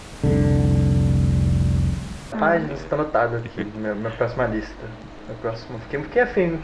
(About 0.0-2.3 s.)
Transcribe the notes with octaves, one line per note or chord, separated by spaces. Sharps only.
F1 C2 D3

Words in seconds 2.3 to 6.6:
páginas está anotado aqui na minha, minha próxima lista. Meu próximo, fiquei, fiquei afim.